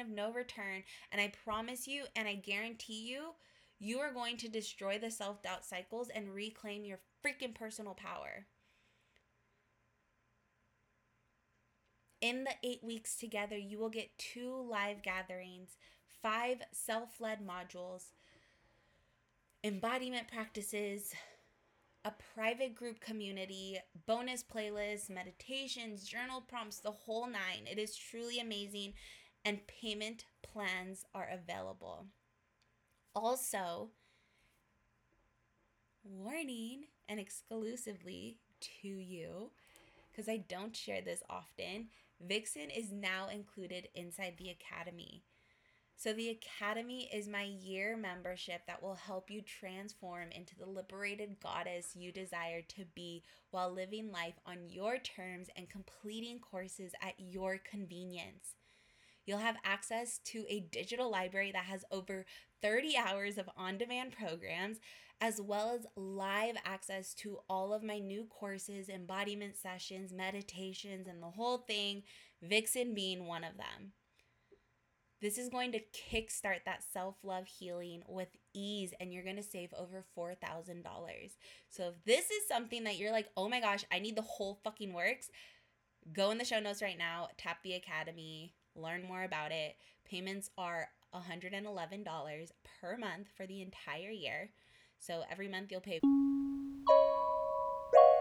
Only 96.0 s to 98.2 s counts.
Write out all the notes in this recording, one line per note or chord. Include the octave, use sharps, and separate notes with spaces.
C#4
C#5 D#5 B5 C#6
B4 C#5 D#5 F5 F#5 C#6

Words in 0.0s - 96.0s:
of no return. And I promise you, and I guarantee you, you are going to destroy the self doubt cycles and reclaim your freaking personal power. In the eight weeks together, you will get two live gatherings, five self led modules, embodiment practices, a private group community, bonus playlists, meditations, journal prompts, the whole nine. It is truly amazing, and payment plans are available. Also, warning and exclusively to you, because I don't share this often, Vixen is now included inside the Academy. So, the Academy is my year membership that will help you transform into the liberated goddess you desire to be while living life on your terms and completing courses at your convenience. You'll have access to a digital library that has over 30 hours of on demand programs, as well as live access to all of my new courses, embodiment sessions, meditations, and the whole thing, Vixen being one of them. This is going to kickstart that self love healing with ease, and you're going to save over $4,000. So, if this is something that you're like, oh my gosh, I need the whole fucking works, go in the show notes right now, tap the academy, learn more about it. Payments are $111 per month for the entire year. So every month you'll pay